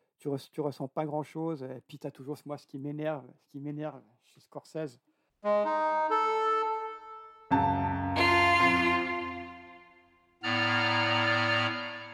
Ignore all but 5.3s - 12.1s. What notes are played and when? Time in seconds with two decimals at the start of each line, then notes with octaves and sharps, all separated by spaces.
5.44 G#3
5.65 D#4
6.11 A4
7.51 C#2 F#2 A5
8.16 F4
8.60 F2
10.43 A2 B3 D5 A#5 F6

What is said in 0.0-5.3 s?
tu, res- tu ressens pas grand-chose. Et puis tu as toujours, moi, ce qui m'énerve, ce qui m'énerve chez Scorsese,